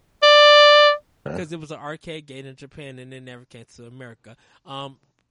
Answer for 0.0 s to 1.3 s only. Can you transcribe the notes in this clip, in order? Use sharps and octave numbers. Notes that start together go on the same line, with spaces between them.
D5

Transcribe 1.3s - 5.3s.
because it was an arcade game in Japan and it never came to America. Um,